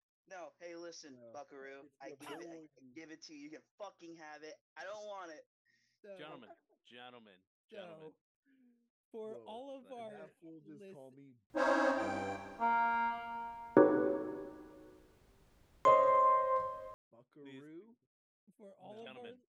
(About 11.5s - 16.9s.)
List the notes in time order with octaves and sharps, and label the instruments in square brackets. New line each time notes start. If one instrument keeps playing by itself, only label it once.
[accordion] C4 C#4 D#4 E4 C5 C#5
G2 G5
[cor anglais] A#3
[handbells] D#4 F#4 G4 A4 B4 C#5
[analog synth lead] C5 [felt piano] C#5 D#5 [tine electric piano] C6